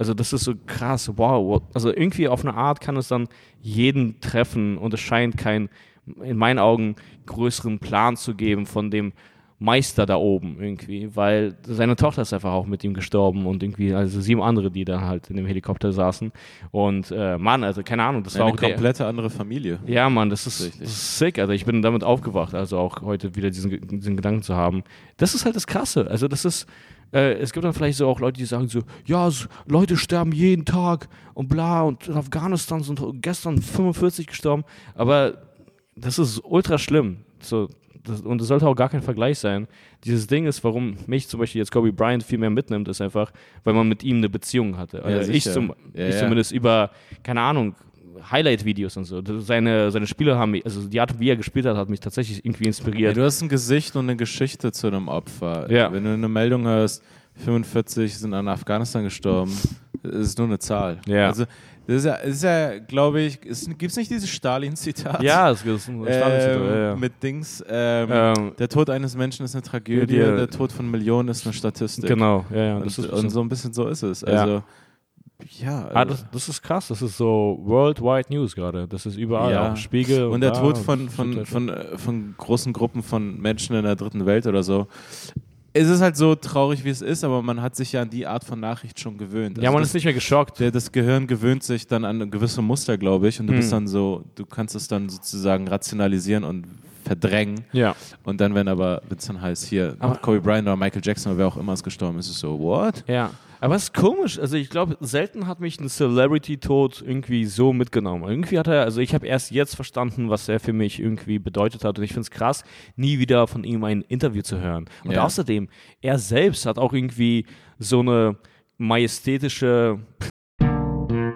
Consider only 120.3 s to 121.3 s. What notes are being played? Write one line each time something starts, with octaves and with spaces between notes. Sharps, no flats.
B1 B2 D3 A#3
A#2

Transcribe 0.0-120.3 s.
Also das ist so krass, wow. Also irgendwie auf eine Art kann es dann jeden treffen und es scheint keinen, in meinen Augen, größeren Plan zu geben von dem Meister da oben irgendwie, weil seine Tochter ist einfach auch mit ihm gestorben und irgendwie, also sieben andere, die da halt in dem Helikopter saßen. Und äh, Mann, also keine Ahnung, das war Eine auch der, komplette andere Familie. ja, Mann, das ist, Richtig. das ist sick. Also ich bin damit aufgewacht, also auch heute wieder diesen, diesen Gedanken zu haben. Das ist halt das Krasse. Also das ist, äh, es gibt dann vielleicht so auch Leute, die sagen so, ja, so, Leute sterben jeden Tag und bla und in Afghanistan sind gestern 45 gestorben. Aber das ist ultra schlimm. So, das, und das sollte auch gar kein Vergleich sein. Dieses Ding ist, warum mich zum Beispiel jetzt Kobe Bryant viel mehr mitnimmt, ist einfach, weil man mit ihm eine Beziehung hatte. Also ich, sicher. zum, Ja, ich ja. zumindest über, keine Ahnung, Highlight-Videos und so. Seine, seine Spiele haben mich, also die Art, wie er gespielt hat, hat mich tatsächlich irgendwie Ja, inspiriert. du hast ein Gesicht und eine Geschichte zu einem Opfer. Ja. Wenn du eine Meldung hörst, 45 sind an Afghanistan gestorben, ist es nur eine Zahl. Ja. Also, das ist ja, ist ja glaube ich, gibt es nicht dieses Stalin-Zitat? ja, das ist ein Ähm, ja, ja. Mit Dings, ähm, Ähm, der Tod eines Menschen ist eine Tragödie, die- der Tod von Millionen ist eine Statistik. Genau, ja, ja. Und, und so ein bisschen so ist es. Ja. Also, ja. ah, also- das, das ist krass, das ist so worldwide News gerade. Das ist überall, Ja. auch Spiegel. Und der da, Tod von, von, ist- von, äh, von großen Gruppen von Menschen in der dritten Welt oder so. Es ist halt so traurig, wie es ist, aber man hat sich ja an die Art von Nachricht schon gewöhnt. Ja, Also man das, ist nicht mehr geschockt. der, das Gehirn gewöhnt sich dann an gewisse Muster, glaube ich, und du Hm. bist dann so, du kannst es dann sozusagen rationalisieren und verdrängen. Ja. Und dann, wenn aber, wenn es dann heißt, hier, Aber- Kobe Bryant oder Michael Jackson oder wer auch immer ist gestorben, ist es so, what? Ja. Aber es ist komisch. Also ich glaube, selten hat mich ein Celebrity-Tod irgendwie so mitgenommen. Irgendwie hat er, also ich habe erst jetzt verstanden, was er für mich irgendwie bedeutet hat. Und ich finde es krass, nie wieder von ihm ein Interview zu hören. Und Ja. außerdem, er selbst hat auch irgendwie so eine majestätische